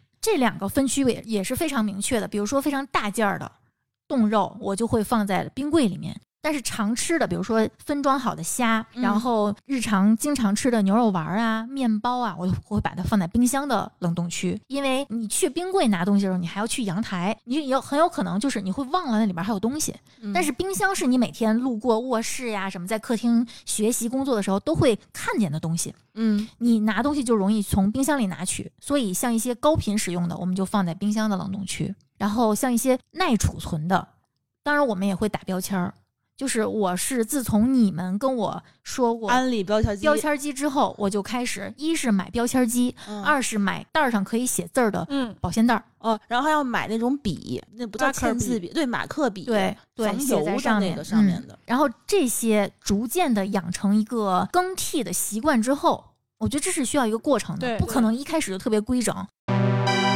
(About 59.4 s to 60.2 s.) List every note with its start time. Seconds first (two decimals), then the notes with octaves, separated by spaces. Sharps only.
59.48 B2 G3
59.87 G5 B5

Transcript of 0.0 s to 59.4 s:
这两个分区也也是非常明确的。比如说非常大件儿的冻肉，我就会放在冰柜里面。但是常吃的，比如说分装好的虾，嗯然后日常经常吃的牛肉丸啊、面包啊，我我会把它放在冰箱的冷冻区。因为你去冰柜拿东西的时候，你还要去阳台，你有很有可能就是你会忘了那里边还有东西。嗯但是冰箱是你每天路过卧室呀、什么在客厅学习工作的时候都会看见的东西。嗯你拿东西就容易从冰箱里拿取，所以像一些高频使用的，我们就放在冰箱的冷冻区。然后像一些耐储存的，当然我们也会打标签儿。就是我是自从你们跟我说过安利标签机，标签机之后，我就开始一是买标签机，嗯二是买袋儿上可以写字儿的嗯，保鲜袋儿，哦，然后还要买那种笔，那不叫签字笔，对，马克笔，对对防写在油的上面那个上面嗯的，然后这些逐渐的养成一个更替的习惯之后，我觉得这是需要一个过程的，对不可能一开始就特别规整。